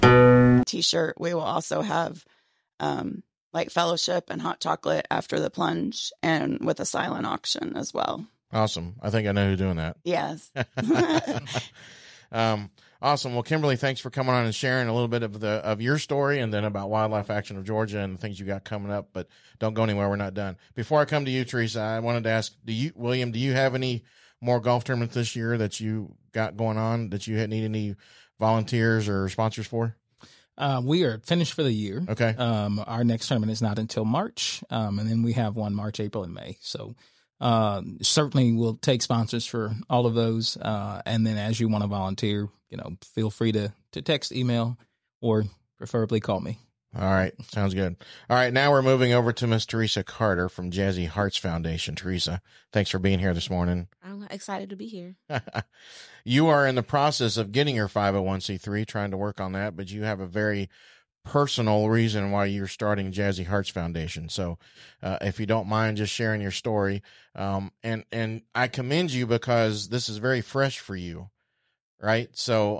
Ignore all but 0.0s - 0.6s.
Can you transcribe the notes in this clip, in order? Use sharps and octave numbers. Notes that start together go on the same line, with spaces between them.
B2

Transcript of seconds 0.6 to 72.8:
t-shirt. We will also have, um, like fellowship and hot chocolate after the plunge and with a silent auction as well. Awesome. I think I know who's doing that. Yes. Um, awesome. Well, Kimberly, thanks for coming on and sharing a little bit of the of your story and then about Wildlife Action of Georgia and the things you got coming up. But don't go anywhere. We're not done. Before I come to you, Teresa, I wanted to ask: Do you, William, do you have any more golf tournaments this year that you got going on that you need any volunteers or sponsors for? Uh, we are finished for the year. Okay. Um, our next tournament is not until March. Um, and then we have one March, April, and May. So, uh, certainly we'll take sponsors for all of those. Uh, and then as you want to volunteer, you know, feel free to, to text, email, or preferably call me. All right. Sounds good. All right. Now we're moving over to Miss Teresa Carter from Jazzy Hearts Foundation. Teresa, thanks for being here this morning. I'm excited to be here. you are in the process of getting your 501c3, trying to work on that, but you have a very personal reason why you're starting Jazzy Hearts Foundation. So, uh, if you don't mind just sharing your story, um, and, and I commend you because this is very fresh for you. Right. So,